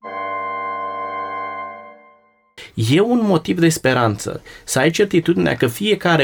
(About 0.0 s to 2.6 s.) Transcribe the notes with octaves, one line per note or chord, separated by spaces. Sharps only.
G2 D#3 A3 F#5 C6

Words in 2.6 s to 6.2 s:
E un motiv de speranță. Să ai certitudinea că fiecare